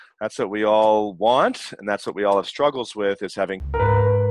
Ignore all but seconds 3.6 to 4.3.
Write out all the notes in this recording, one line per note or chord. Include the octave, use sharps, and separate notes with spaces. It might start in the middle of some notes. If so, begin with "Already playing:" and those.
Already playing: C#2
A#4
G#2 B4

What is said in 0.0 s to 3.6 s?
that's what we all want and that's what we all have struggles with is having